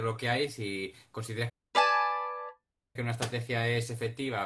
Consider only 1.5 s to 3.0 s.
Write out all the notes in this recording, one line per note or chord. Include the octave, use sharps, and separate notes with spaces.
B4 D5 G#5 A5